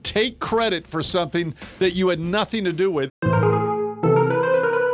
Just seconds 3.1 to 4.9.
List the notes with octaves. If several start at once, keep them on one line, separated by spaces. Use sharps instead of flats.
A2 E3 C5
A#4
G#4
G#4
C3 E3 A4
A#4
B4
C5
B4
A#4
B4